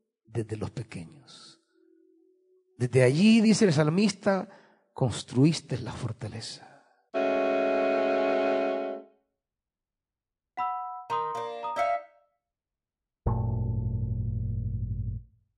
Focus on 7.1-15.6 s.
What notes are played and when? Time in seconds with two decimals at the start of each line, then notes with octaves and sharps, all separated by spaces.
7.15 G#3 A3 C#4 F#4
10.57 F#5 B5 E6
11.10 D#3 A#5 C6 D#6
11.35 A#3 D4
11.63 A#5 D#6
11.76 D#4 D5 E5 F5 E6 C#7
13.26 G#1 F#2 A#2 A3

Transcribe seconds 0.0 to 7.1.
desde los pequeños. Desde allí, dice el salmista, construiste la fortaleza.